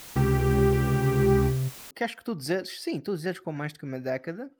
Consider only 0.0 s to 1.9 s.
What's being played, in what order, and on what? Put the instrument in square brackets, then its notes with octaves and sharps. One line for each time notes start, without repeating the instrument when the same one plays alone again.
[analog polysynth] C#2 G4 [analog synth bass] C3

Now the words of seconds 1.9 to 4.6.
que acho que tu dizes, sim, tu dizes com mais do que uma década,